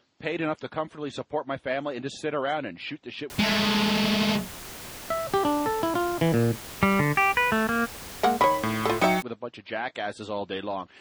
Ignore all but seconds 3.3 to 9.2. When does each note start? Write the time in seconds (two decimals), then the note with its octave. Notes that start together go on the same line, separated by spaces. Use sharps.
3.39 G#3 A3
5.10 E5
5.34 G4
5.45 D4
5.66 A4
5.83 E4
5.95 F4
6.21 E3
6.34 A#2
6.83 G3
6.99 D3
7.17 G4
7.37 B4
7.52 A3
7.69 A#3
8.23 G#3 A#3 F#5
8.41 D#3 C#5 B5
8.63 A2
8.85 F4 A4
9.01 F#3 D#4 E5 G5 C#7